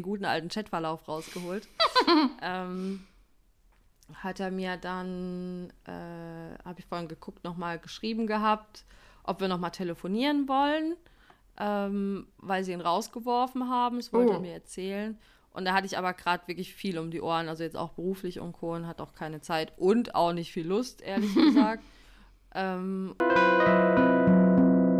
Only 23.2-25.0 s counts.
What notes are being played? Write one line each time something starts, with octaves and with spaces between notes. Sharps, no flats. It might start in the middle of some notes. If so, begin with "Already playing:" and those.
Already playing: C4 E4 F4 B4
C5
F#3 B4
D#5
F#3 E5
C4 B4
F#3
C4